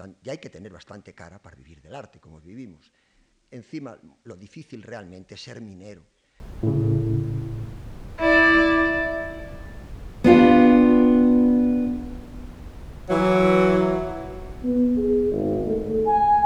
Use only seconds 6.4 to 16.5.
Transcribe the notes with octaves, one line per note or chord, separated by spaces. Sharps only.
A2 C#3
E4 D5
B3 D4 F4 G4
E3 F#3
B3
G#4
G#1
A3
G#5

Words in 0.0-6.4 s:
ya hay que tener bastante cara para vivir del arte, como vivimos. Encima, lo difícil realmente es ser minero,